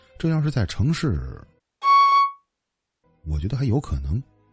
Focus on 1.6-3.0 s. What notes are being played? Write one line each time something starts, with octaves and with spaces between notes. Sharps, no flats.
C#6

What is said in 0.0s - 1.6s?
这要是在城市，